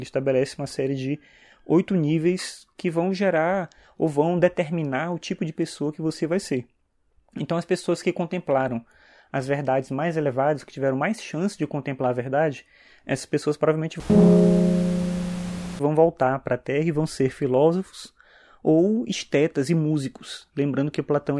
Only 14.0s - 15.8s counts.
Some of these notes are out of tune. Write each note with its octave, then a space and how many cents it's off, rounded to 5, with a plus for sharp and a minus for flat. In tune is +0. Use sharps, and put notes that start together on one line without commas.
F3 +30 G#3 +0